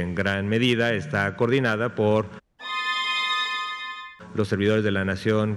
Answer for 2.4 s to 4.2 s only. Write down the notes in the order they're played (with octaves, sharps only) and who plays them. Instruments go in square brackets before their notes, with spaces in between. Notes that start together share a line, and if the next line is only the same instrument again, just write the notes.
[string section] C6 D#6 A6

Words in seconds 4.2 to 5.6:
los servidores de la Nación,